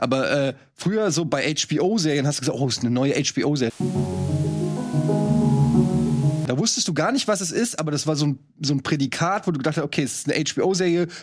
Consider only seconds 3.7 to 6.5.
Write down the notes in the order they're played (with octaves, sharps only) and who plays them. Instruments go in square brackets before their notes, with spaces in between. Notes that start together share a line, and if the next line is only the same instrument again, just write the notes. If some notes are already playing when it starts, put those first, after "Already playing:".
[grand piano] F#3
F#2
C#3
D#3
G#3
F4
B3
D#3
G#3
D#2
C#3
D#2
F#3
D#2
C#3
D#3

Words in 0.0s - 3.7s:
Aber äh, früher so bei HBO-Serien hast du gesagt, oh, ist eine neue HBO-Serie.